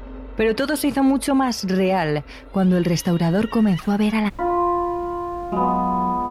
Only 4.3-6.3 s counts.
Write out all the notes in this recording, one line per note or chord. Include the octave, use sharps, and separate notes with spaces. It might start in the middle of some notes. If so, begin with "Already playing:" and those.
F4 B5
F#3 G#3 B3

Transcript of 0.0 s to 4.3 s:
Pero todo se hizo mucho más real cuando el restaurador comenzó a ver a la